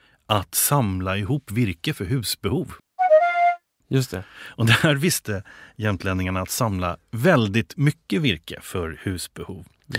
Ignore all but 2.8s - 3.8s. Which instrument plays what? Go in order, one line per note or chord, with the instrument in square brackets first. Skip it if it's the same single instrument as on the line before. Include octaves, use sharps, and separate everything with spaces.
[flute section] F#5
D#5
F5